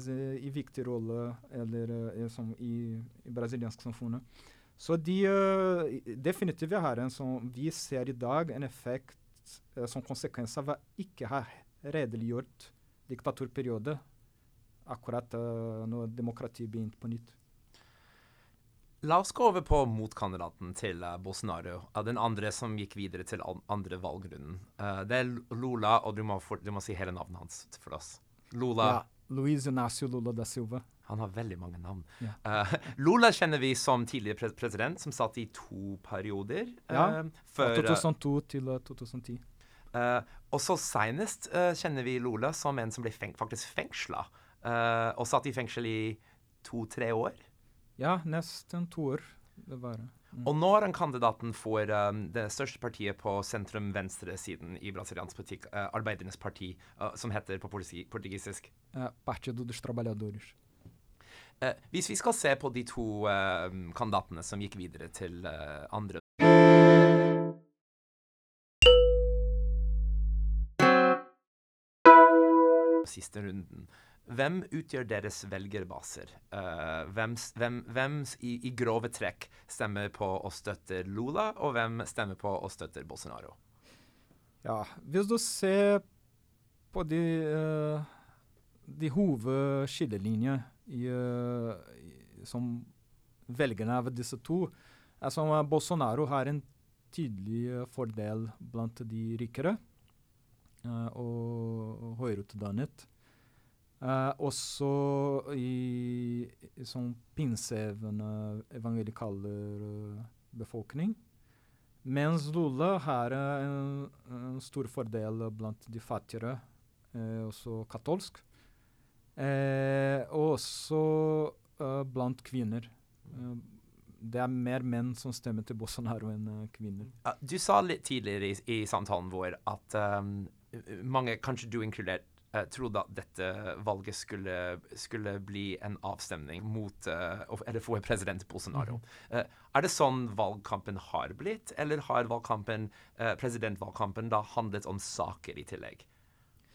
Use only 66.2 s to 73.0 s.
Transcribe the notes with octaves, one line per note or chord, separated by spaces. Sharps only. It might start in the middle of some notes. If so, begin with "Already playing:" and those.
E3 D4 E4 F4 A4 C5
G#1 B4 F7
F#3 C4
E4 B4